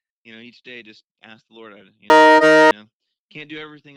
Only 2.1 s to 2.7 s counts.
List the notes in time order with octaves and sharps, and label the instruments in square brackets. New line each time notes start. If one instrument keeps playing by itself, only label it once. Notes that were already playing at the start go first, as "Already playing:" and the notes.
Already playing: [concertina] D#4 A#4 D#5
D#4 A#4 D#5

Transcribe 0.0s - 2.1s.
you know, each day just ask the Lord. You